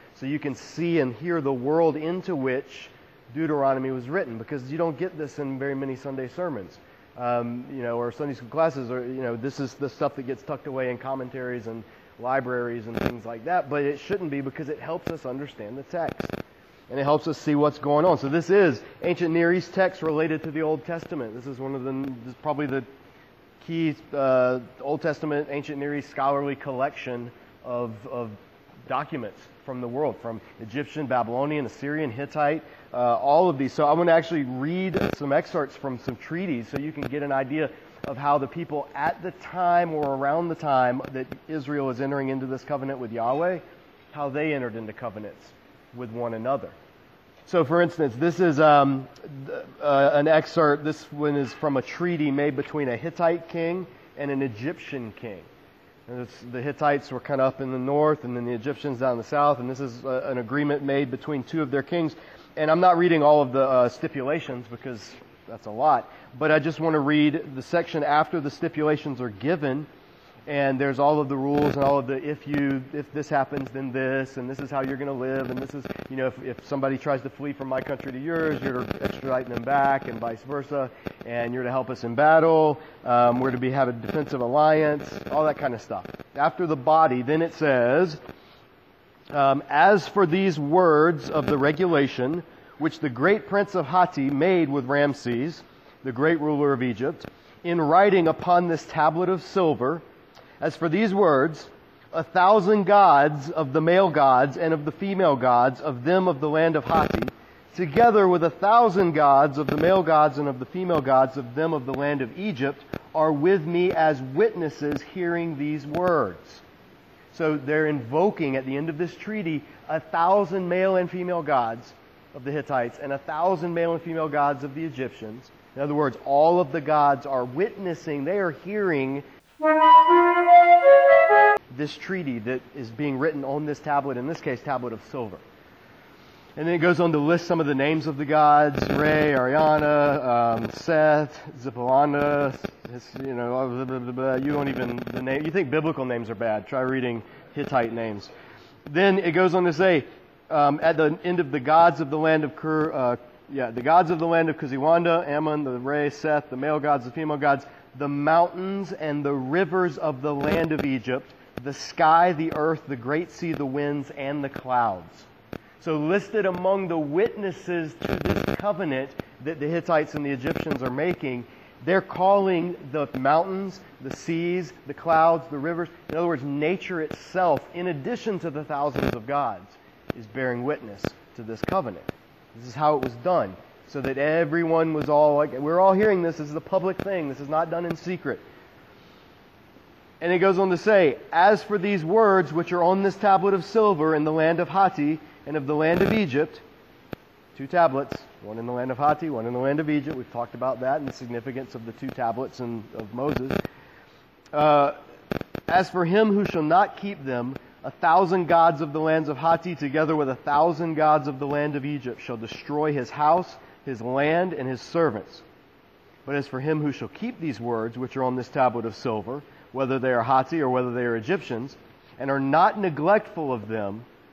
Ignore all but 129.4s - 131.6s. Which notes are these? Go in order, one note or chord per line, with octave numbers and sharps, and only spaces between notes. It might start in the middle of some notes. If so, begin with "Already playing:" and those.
D#4
B5
F4
F5
C#5
E5
G#4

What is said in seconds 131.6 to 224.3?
this treaty that is being written on this tablet, in this case, tablet of silver. And then it goes on to list some of the names of the gods, Re, Arinna, um, Seth, Zippalanda, you know, blah, blah, blah, you don't even, the name, you think biblical names are bad. Try reading Hittite names. Then it goes on to say, um, at the end of the gods of the land of Ker, uh, yeah, the gods of the land of Kuziwanda, Ammon, the Re, Seth, the male gods, the female gods, the mountains and the rivers of the land of Egypt, the sky, the earth, the great sea, the winds, and the clouds. So listed among the witnesses to this covenant that the Hittites and the Egyptians are making, they're calling the mountains, the seas, the clouds, the rivers, in other words, nature itself, in addition to the thousands of gods, is bearing witness to this covenant. This is how it was done. So that everyone was all like, we're all hearing this. This is a public thing. This is not done in secret. And it goes on to say, As for these words which are on this tablet of silver in the land of Hatti and of the land of Egypt, two tablets, one in the land of Hatti, one in the land of Egypt. We've talked about that and the significance of the two tablets and of Moses. Uh, As for him who shall not keep them, a thousand gods of the lands of Hatti together with a thousand gods of the land of Egypt shall destroy his house, his land, and his servants. But as for him who shall keep these words which are on this tablet of silver, whether they are Hatti or whether they are Egyptians, and are not neglectful of them,